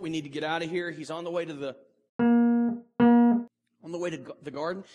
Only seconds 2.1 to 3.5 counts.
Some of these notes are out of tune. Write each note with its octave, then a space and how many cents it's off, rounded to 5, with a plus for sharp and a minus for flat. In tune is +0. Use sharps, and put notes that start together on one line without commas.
A#3 +25
A#3 +35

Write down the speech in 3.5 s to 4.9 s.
on the way to the garden.